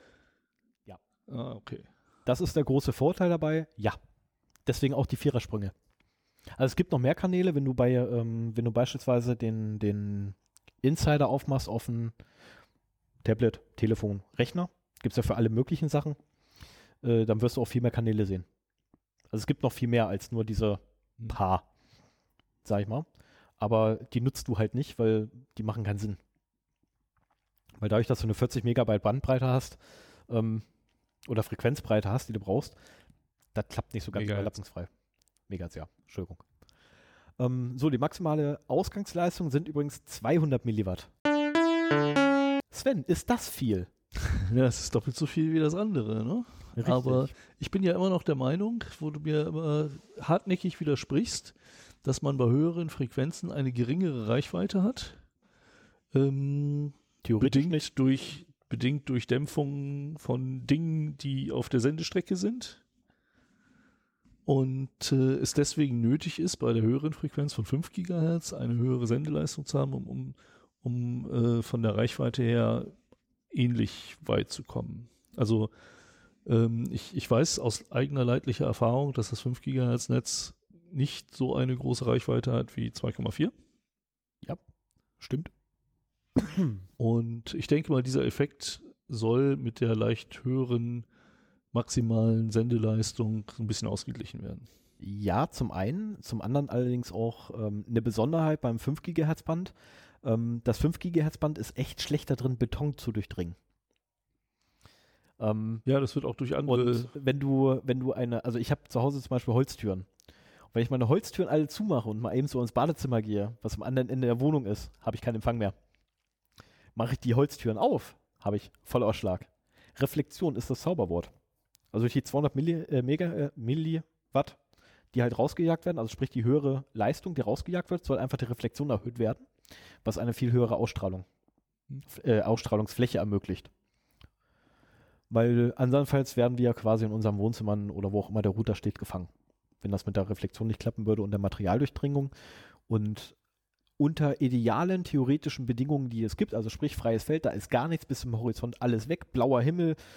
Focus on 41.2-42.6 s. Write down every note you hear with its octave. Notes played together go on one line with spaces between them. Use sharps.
D4
E4
D3
C#4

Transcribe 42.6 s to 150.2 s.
Sven, ist das viel? Ja, es ist doppelt so viel wie das andere, ne? Richtig. Aber ich bin ja immer noch der Meinung, wo du mir immer hartnäckig widersprichst, dass man bei höheren Frequenzen eine geringere Reichweite hat. Ähm, Theoretisch bedingt durch, bedingt durch Dämpfung von Dingen, die auf der Sendestrecke sind. Und äh, es deswegen nötig ist, bei der höheren Frequenz von 5 Gigahertz eine höhere Sendeleistung zu haben, um, um, um äh, von der Reichweite her ähnlich weit zu kommen. Also ähm, ich, ich weiß aus eigener leidlicher Erfahrung, dass das 5 Gigahertz Netz nicht so eine große Reichweite hat wie 2,4. Ja, stimmt. Und ich denke mal, dieser Effekt soll mit der leicht höheren maximalen Sendeleistung ein bisschen ausgeglichen werden. Ja, zum einen, zum anderen allerdings auch ähm, eine Besonderheit beim 5 Gigahertz Band. Ähm, das 5 Gigahertz Band ist echt schlecht darin, Beton zu durchdringen. Ähm, Ja, das wird auch durch andere. und wenn du, wenn du eine, also ich habe zu Hause zum Beispiel Holztüren. Und wenn ich meine Holztüren alle zumache und mal eben so ins Badezimmer gehe, was am anderen Ende der Wohnung ist, habe ich keinen Empfang mehr. Mache ich die Holztüren auf, habe ich Vollausschlag. Reflexion ist das Zauberwort. Also durch die 200 Milli, äh, Mega, äh, Milliwatt, die halt rausgejagt werden, also sprich die höhere Leistung, die rausgejagt wird, soll einfach die Reflexion erhöht werden, was eine viel höhere Ausstrahlung, äh, Ausstrahlungsfläche ermöglicht. Weil andernfalls werden wir quasi in unseren Wohnzimmern oder wo auch immer der Router steht gefangen. Wenn das mit der Reflexion nicht klappen würde und der Materialdurchdringung. Und unter idealen theoretischen Bedingungen, die es gibt, also sprich freies Feld, da ist gar nichts bis zum Horizont, alles weg, blauer Himmel,